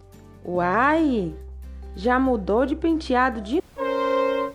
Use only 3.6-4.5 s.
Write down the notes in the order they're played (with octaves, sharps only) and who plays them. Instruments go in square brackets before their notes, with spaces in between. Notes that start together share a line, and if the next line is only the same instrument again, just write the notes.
[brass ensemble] C#4 A#4 C5